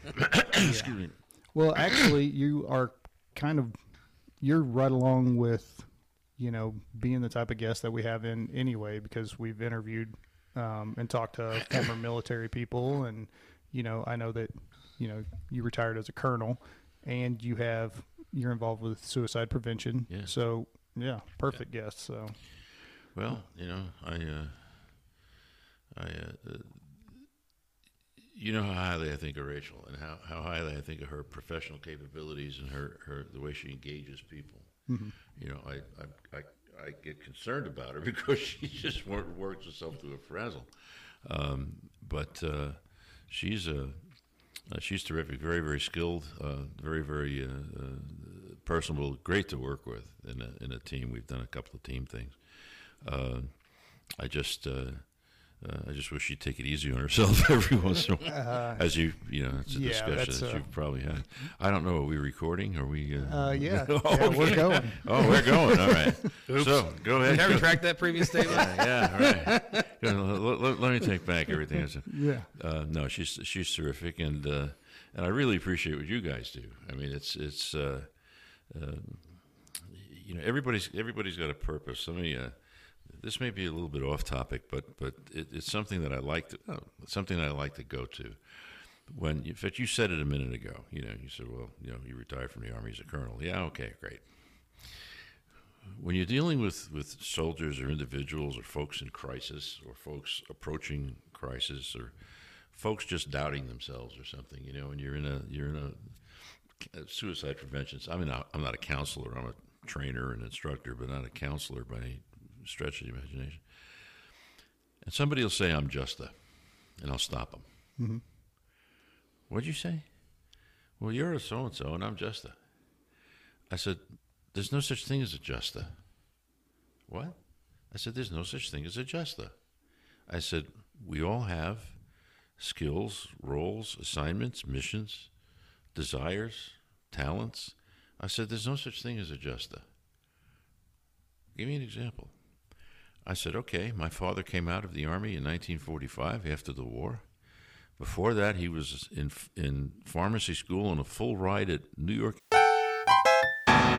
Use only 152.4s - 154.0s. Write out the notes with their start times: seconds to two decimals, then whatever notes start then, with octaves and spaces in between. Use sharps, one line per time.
152.52 A4 F#5 G5
153.07 G5 B5 C6
153.25 C5 E5 G#5
153.43 A6
153.67 G#1 D2 B2 A5 G#6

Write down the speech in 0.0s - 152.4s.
Excuse me. well, actually, you are kind of you're right along with you know being the type of guest that we have in anyway because we've interviewed um, and talked to former military people and you know I know that you know you retired as a colonel and you have you're involved with suicide prevention. Yes. So yeah, perfect guest. So Well, you know, I, uh, I, uh, uh, you know how highly I think of Rachel, and how, how highly I think of her professional capabilities and her, her the way she engages people. You know, I, I, I, I get concerned about her because she just works herself to a frazzle. Um, but uh, she's a uh, she's terrific, very very skilled, uh, very very uh, uh, personable, great to work with in a in a team. We've done a couple of team things. Uh, I just uh, uh, I just wish she'd take it easy on herself every once in a while, as you you know it's a yeah, discussion that uh, you've probably had. I don't know. Are we recording? Are we? uh, yeah, Oh, yeah, we're going. Oh, we're going. All right. So go ahead. Can I retract that previous statement? yeah, all right. Good. Let, let- let me take back everything I said. Yeah. Uh, no, she's she's terrific, and uh, and I really appreciate what you guys do. I mean, it's it's uh, uh, you know everybody's everybody's got a purpose. Let me. This may be a little bit off topic, but but it, it's something that I like to oh, something that I like to go to. When in fact you said it a minute ago, you know, you said, well, you know, you retired from the army as a colonel. Yeah, okay, great when you're dealing with, with soldiers or individuals or folks in crisis or folks approaching crisis or folks just doubting themselves or something, you know, and you're in a you're in a suicide prevention. I mean, I'm not a counselor. I'm a trainer and instructor, but not a counselor by any stretch of the imagination. And somebody will say, "I'm just a," and I'll stop them. Mm-hmm. What'd you say? Well, you're a so and so, and I'm just a. I said, there's no such thing as a just justa. What? I said, there's no such thing as a justa. I said, we all have skills, roles, assignments, missions, desires, talents. I said, there's no such thing as a justa. Give me an example. I said, okay, my father came out of the Army in 1945 after the war. Before that, he was in, in pharmacy school on a full ride at New York